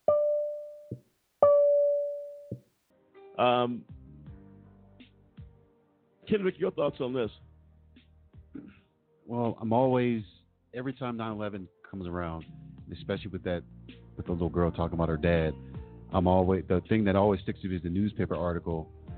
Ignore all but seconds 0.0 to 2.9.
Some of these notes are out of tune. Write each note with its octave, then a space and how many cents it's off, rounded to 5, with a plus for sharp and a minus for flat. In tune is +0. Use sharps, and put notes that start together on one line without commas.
D5 +15
D5 -30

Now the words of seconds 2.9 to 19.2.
Um, Kendrick, your thoughts on this? Well, I'm always every time 9/11 comes around, especially with that with the little girl talking about her dad. I'm always the thing that always sticks to me is the newspaper article